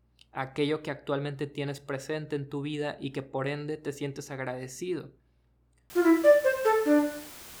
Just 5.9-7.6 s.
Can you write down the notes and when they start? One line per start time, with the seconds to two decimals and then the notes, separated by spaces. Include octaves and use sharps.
5.95 F4
6.03 E4
6.24 D5
6.44 C5
6.65 A4
6.86 D4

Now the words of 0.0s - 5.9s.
aquello que actualmente tienes presente en tu vida y que por ende te sientes agradecido.